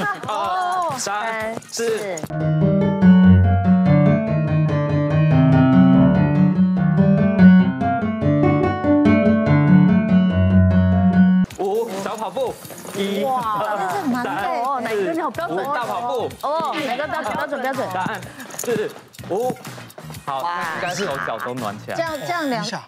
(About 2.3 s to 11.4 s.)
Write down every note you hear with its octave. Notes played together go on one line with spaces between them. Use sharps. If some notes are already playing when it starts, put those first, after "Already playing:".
Already playing: D#2
D#3
G3
A4
F#3
F#2
A#3
F#3
D3
A3
D#3
D#3
D3
D3
D#3
C3
C3
F#3
D2
D3
F#3
F#3
D#2
G3
A3
F#3
C3
A#3
A3
D3
F#4
F#4
D4
A3
A3
D3
F#3
A3
F#3
F#2
F#2
F#3
A#3
F#3